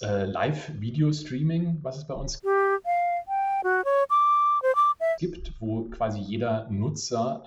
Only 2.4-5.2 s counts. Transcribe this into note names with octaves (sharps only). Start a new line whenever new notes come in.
G4
F5
G5
F#4
C#5
D6
C5
D6
E5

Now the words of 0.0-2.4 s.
äh, Live-Video-Streaming, was es bei uns